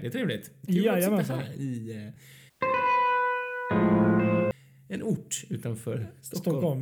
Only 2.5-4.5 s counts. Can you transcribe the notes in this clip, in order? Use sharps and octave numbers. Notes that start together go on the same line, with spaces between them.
C5
B4
A2 F3 G#3
C5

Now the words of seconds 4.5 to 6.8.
en ort utanför Stockholm. Stockholm.